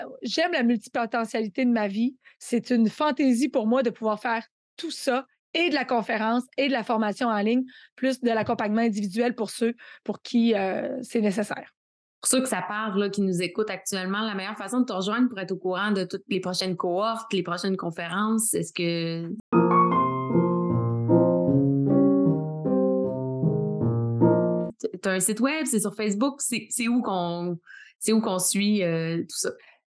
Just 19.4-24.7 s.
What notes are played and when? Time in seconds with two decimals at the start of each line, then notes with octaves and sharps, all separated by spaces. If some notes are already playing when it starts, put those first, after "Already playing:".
19.52 F3 A#3 D#6
19.71 C#6
19.91 C3 C6
20.30 F3 A#3
20.70 A#2
21.08 F3 C4 D#4
21.47 C#3
21.86 G3 C#4
22.25 D#3
22.65 G3 C4
23.04 C3
23.42 D#3 G#3
23.81 A#2
24.21 F3 A#3 D#4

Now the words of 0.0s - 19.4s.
j'aime la multipotentialité de ma vie. C'est une fantaisie pour moi de pouvoir faire tout ça et de la conférence et de la formation en ligne, plus de l'accompagnement individuel pour ceux pour qui euh, c'est nécessaire. Pour ceux que ça parle, là, qui nous écoutent actuellement, la meilleure façon de te rejoindre pour être au courant de toutes les prochaines cohortes, les prochaines conférences, est-ce que